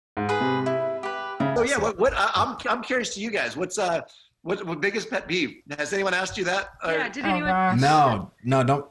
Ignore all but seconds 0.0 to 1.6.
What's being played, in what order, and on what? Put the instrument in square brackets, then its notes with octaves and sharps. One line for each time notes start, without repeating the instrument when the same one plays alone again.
[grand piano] G#2
[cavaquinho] G#4 B4
[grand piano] C3
[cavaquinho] E4
G4 B4
[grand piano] C#3 [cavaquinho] E4